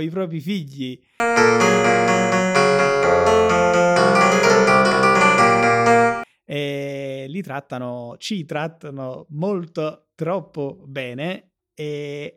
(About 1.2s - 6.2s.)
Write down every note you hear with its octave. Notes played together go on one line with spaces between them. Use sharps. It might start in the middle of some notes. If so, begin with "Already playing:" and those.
Already playing: A#3
A#2 A4
F#3 G#4
A#2
F#3
F#3
C#3 F#4
C#3
F2
A3
F3
F3
C2 F#4
G4
F#3
G#4
C2 A#4
A4
C2 G4
F#4
C2
G4
F#3
D4
A#2 G4
A#2
A#3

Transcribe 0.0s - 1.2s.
i propri figli